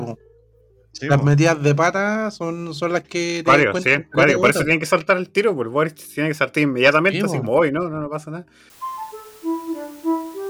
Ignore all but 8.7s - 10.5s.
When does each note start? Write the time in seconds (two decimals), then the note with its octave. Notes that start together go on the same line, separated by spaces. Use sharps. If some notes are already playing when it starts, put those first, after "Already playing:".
8.81 C6
8.97 A5
9.12 A4
9.42 E4
9.65 E4
9.73 D4
10.03 E4
10.34 G4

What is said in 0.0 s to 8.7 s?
po? Sí, las po. metidas de pata son, son las que encuentran sí, te Por eso tienen que saltar el tiro, por Boris tiene que saltar inmediatamente, Sí, así po. como hoy, no, no, no pasa nada.